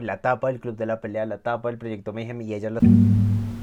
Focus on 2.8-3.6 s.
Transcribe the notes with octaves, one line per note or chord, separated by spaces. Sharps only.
G#2 F#3 G3 A#3